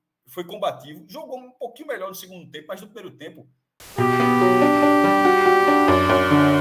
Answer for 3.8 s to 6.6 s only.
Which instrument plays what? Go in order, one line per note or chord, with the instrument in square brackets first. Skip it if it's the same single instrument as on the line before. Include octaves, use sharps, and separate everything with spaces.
[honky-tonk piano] B2 [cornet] G4
[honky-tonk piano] B3
F#3
D4
D4
G3
F#4
F#4
D4
[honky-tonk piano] F#2 [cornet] D5
[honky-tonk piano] F#2
D3